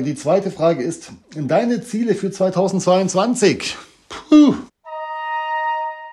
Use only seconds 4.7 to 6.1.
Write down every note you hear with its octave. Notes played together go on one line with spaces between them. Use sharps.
D#5 A#5